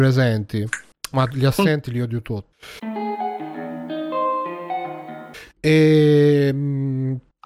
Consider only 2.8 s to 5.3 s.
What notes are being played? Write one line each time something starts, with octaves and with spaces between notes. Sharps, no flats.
A3
G#4
F#5
D#3
E2
D#4
C5
F3
F#5
D#3
D#2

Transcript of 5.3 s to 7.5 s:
E mm,